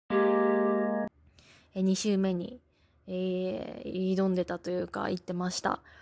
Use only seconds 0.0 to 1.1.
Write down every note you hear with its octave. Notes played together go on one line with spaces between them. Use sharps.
G#3 A#3 G4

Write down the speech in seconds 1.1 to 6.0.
2週目に、えー、挑んでたというか、行ってました。